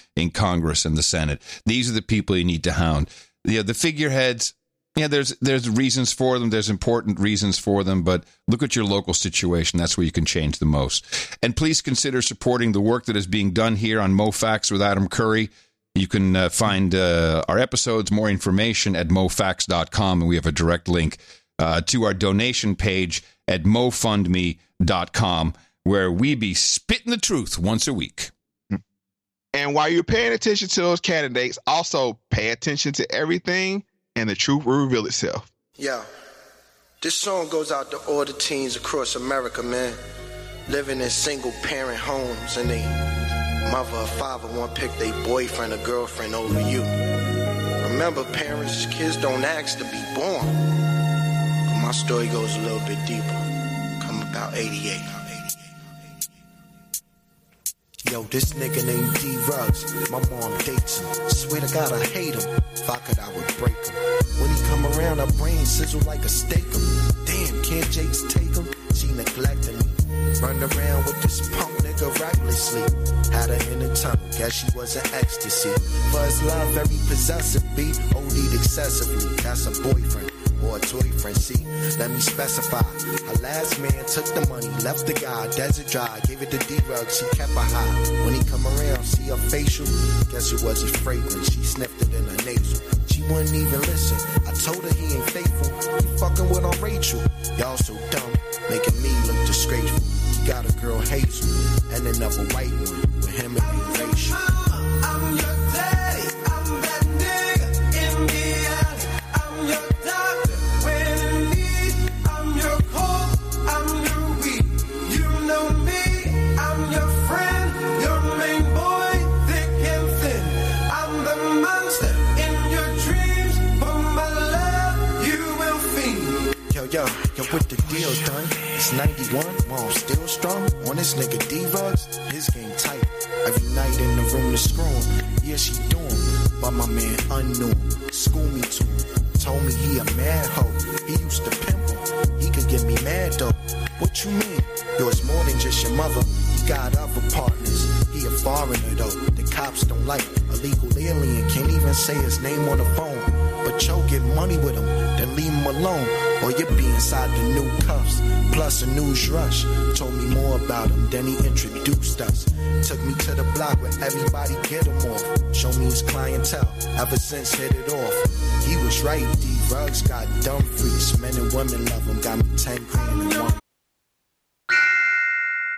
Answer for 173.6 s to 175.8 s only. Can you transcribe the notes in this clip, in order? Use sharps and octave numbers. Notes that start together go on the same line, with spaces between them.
F6 F#6 A#6 C7 D7 E7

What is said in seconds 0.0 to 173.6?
in Congress and the Senate? These are the people you need to hound. Yeah, the figureheads. Yeah, there's there's reasons for them. There's important reasons for them, but look at your local situation. That's where you can change the most. And please consider supporting the work that is being done here on Moe Factz with Adam Curry. You can uh, find uh, our episodes, more information at mofax.com, and we have a direct link uh, to our donation page at mofundme.com, where we be spitting the truth once a week. And while you're paying attention to those candidates, also pay attention to everything, and the truth will reveal itself. Yo, this song goes out to all the teens across America, man. Living in single parent homes and they mother or father want to pick their boyfriend or girlfriend over you. Remember, parents, kids don't ask to be born. My story goes a little bit deeper. Come about 88. Yo, this nigga named D Ruggs, my mom dates him. Swear to God, I hate him. If I could, I would break him. When he come around, her brain sizzle like a steak him. Damn, can't Jakes take him? She neglecting me. Run around with this punk nigga recklessly. Had her in a tunnel, guess she was an ecstasy. For love, very possessive, B. OD'd excessively. That's a boyfriend or a toy. See, let me specify. Her last man took the money, left the guy desert dry, gave it to D Rug. She kept her high. When he come around, see her facial. Guess it was his fragrance. She sniffed it in her nasal. She wouldn't even listen. I told her he ain't faithful. He fucking with on Rachel. Y'all so dumb, making me look disgraceful. He got a girl Hazel and another white one with him and me racial. I'm yo, the deal done? It's 91, while I'm still strong. On this nigga D-Rugs, his game tight. Every night in the room to screw him. Yeah, she do him. But my man unknown. School me to him. Told me he a mad hoe. He used to pimp him. He could get me mad though. What you mean? Yo, it's more than just your mother. He got other partners. He a foreigner though. The cops don't like. A legal alien can't even say his name on the phone. But yo, get money with then leave them alone. Or you'll be inside the new cuffs. Plus a news rush. Told me more about him, then he introduced us. Took me to the block where everybody get him off. Show me his clientele, ever since hit it off. He was right, D rugs got dumb freaks. Men and women love him, got me 10 grand in one.